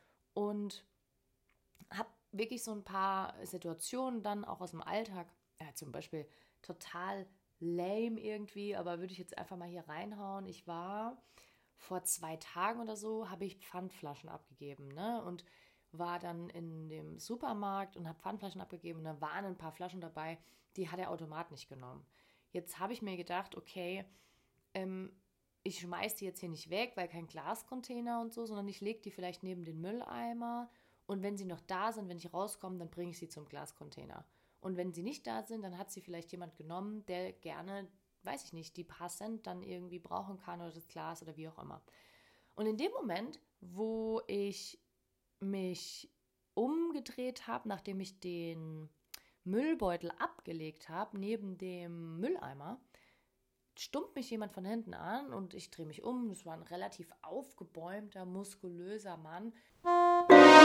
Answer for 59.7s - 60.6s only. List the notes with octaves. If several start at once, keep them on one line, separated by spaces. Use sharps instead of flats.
F4
B2 D4 D#4 F#4 C5 F5